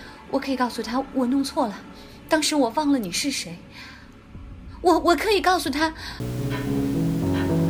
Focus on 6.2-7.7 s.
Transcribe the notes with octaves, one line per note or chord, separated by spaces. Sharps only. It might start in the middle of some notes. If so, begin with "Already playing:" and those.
Already playing: B1
C#3
C#2
E3
F#2
E3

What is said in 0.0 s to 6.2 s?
我可以告诉他我弄错了，当时我忘了你是谁。我我可以告诉他，